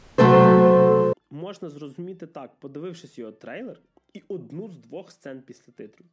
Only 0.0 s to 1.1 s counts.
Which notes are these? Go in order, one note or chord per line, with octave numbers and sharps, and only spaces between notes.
C3 F#3 A3 A4 C5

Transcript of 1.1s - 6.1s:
можна зрозуміти так, подивившись його трейлер, і одну з двох сцен після титрів.